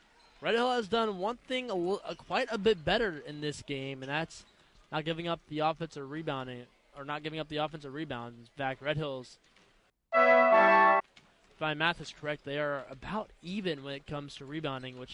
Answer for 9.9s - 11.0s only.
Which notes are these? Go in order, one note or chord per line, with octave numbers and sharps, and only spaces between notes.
B3 C#5 E5
G3 E4 E5 A5 C#6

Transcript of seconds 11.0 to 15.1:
if my math is correct, they are about even when it comes to rebounding, which